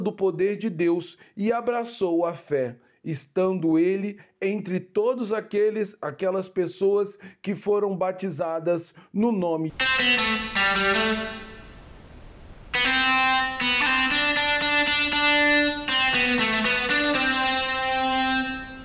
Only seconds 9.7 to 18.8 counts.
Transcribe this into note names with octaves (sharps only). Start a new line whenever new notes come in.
C4
B3
A3
G3
G3
A3
B3
C4
B3
D4
C4
D4
D4
D4
D4
D4
C4
B3
A3
B3
D4
C4